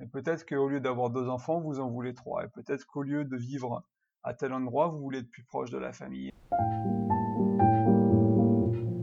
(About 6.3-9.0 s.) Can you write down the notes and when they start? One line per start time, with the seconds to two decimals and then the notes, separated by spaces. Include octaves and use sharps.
6.52 F5
6.59 A2 G5
6.84 G3 A#3
7.09 A2 A5
7.35 G3 A#3
7.59 A2 G5
7.86 G3 A#3
8.10 A2
8.35 G3 A#3
8.61 A#2
8.87 F3